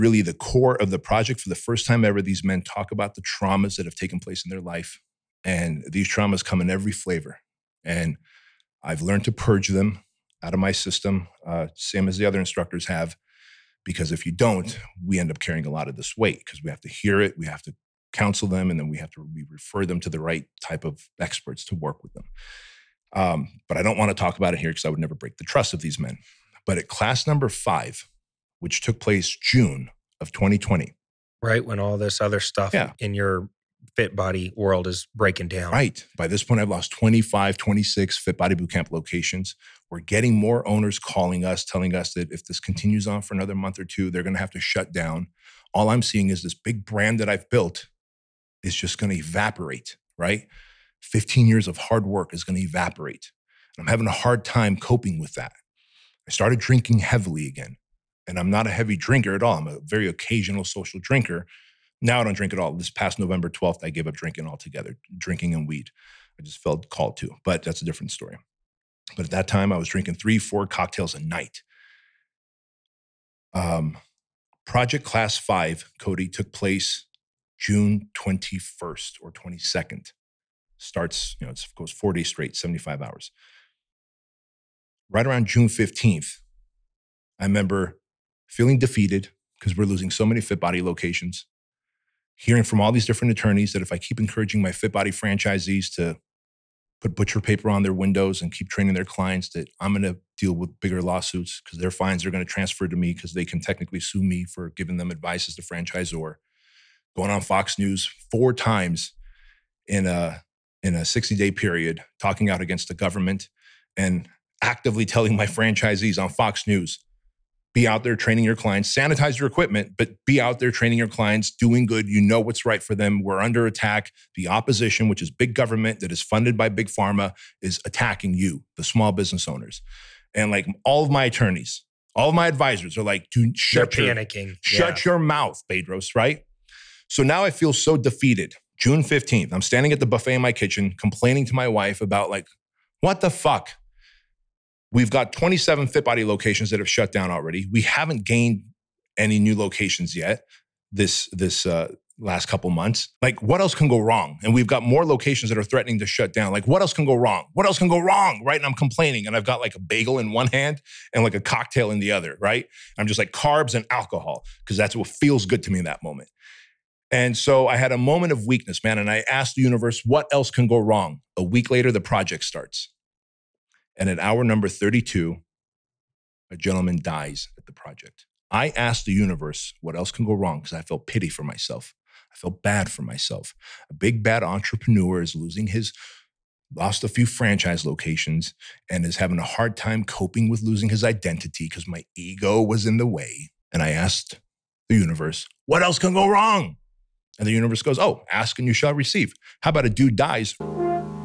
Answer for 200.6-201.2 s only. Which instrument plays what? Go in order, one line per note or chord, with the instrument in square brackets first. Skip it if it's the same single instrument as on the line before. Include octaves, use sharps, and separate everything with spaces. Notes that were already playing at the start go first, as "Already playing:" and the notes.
Already playing: [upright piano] D#2 D#3 G#3
[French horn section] F4